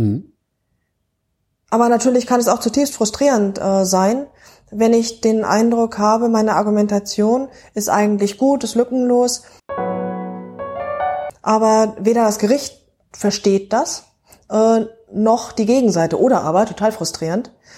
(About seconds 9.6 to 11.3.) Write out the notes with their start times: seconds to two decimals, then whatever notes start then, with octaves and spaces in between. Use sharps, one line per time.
9.69 C#5
9.77 A2 F#3 B3 B4
10.59 C#5
10.76 F5
10.80 D5
11.00 F#5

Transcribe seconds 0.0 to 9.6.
Mhm. Aber natürlich kann es auch zutiefst frustrierend äh, sein, wenn ich den Eindruck habe, meine Argumentation ist eigentlich gut, ist lückenlos,